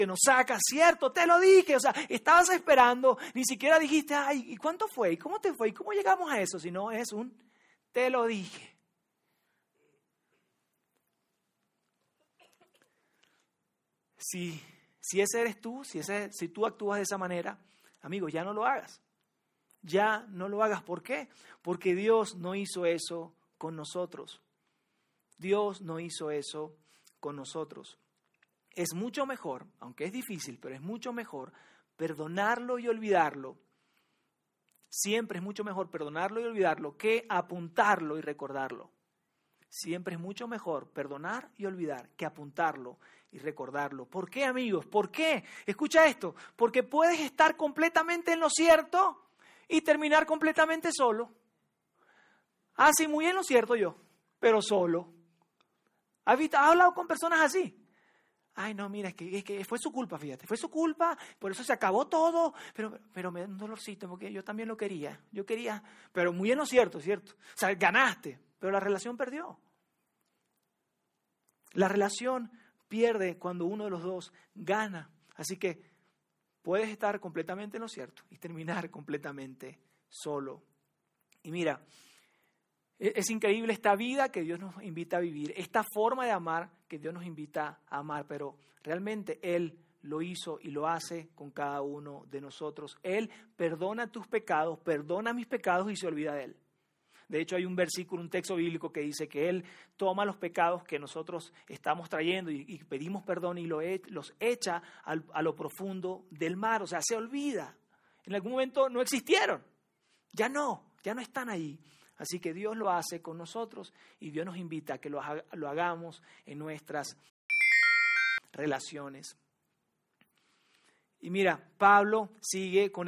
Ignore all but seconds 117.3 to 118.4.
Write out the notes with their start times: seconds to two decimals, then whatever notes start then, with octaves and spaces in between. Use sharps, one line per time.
117.50 D7
117.61 C7
117.72 A#6
117.83 F6
118.16 G6